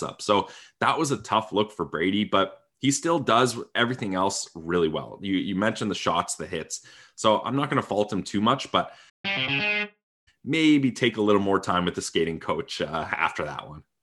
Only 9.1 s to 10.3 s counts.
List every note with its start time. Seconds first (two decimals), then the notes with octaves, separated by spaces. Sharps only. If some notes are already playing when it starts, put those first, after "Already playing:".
9.25 G3
9.36 C3
9.48 C#3
9.60 G#3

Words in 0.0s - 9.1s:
up. So that was a tough look for Brady, but he still does everything else really well. You you mentioned the shots, the hits, so I'm not going to fault him too much, but